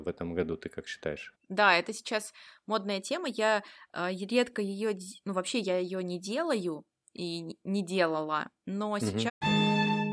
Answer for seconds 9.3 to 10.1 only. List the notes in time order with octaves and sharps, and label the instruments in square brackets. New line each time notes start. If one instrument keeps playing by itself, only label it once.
[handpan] D#3 G#3 [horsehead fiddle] A5